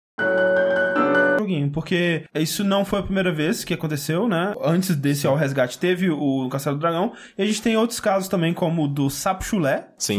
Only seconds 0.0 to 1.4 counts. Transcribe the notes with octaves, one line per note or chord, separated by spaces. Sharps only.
A2 F#3 C#4 F#6
F#6
G6
G6
F#6
C#3 F#3 B3 D4 E6
F#6